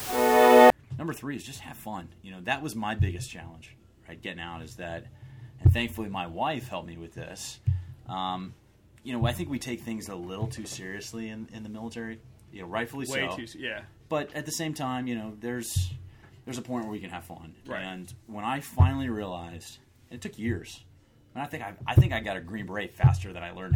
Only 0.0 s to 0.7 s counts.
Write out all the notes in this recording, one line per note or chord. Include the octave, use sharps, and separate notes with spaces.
B3 F#4 A4 D#5 A5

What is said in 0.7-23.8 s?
number three is just have fun. You know, that was my biggest challenge. Right, getting out is that, and thankfully my wife helped me with this. Um, you know, I think we take things a little too seriously in, in the military. You know, rightfully Way so too. Yeah. but at the same time, you know, there's there's a point where we can have fun. Right. And when I finally realized, it took years. And I think I, I think I got a green beret faster than I learned